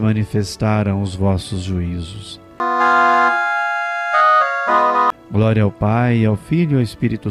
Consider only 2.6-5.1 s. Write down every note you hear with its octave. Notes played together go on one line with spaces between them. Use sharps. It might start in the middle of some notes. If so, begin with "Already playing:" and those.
Already playing: B3 F4
F5 G#5
D#5 F#5
C#5 F5
G#3 B3 F4 B4 D#5
B4 D#5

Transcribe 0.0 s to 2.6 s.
manifestaram os vossos juízos.